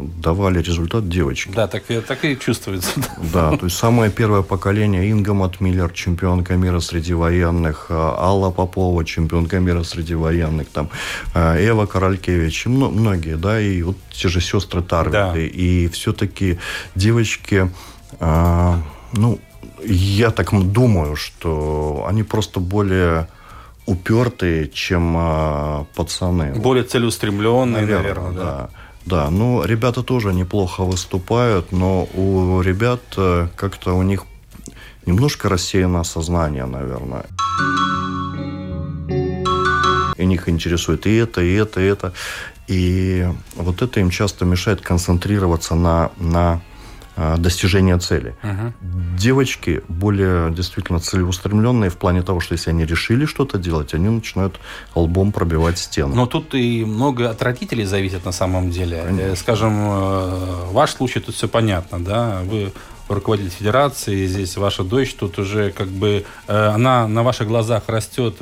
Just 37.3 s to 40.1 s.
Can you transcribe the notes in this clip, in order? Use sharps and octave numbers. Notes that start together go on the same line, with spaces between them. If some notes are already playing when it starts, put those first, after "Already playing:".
Already playing: F#2
C#6 E6
D3 F#3 C#4 D6 F#6
C#6 E6
F#2
D3 F#3 C#4
E2
C#3 F#3 C#4 F#4
E2 C#6 E6
D6 F#6
C#3 F#3 C#4 F#4 C#6 E6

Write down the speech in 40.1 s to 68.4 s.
И них интересует и это, и это, и это. И вот это им часто мешает концентрироваться на, на Э, достижения цели. Угу. Девочки более действительно целеустремленные в плане того, что если они решили что-то делать, они начинают лбом пробивать стену. Но тут и много от родителей зависит на самом деле. Конечно. Скажем, э, ваш случай тут все понятно, да, вы руководитель федерации, здесь ваша дочь, тут уже как бы э, она на ваших глазах растет,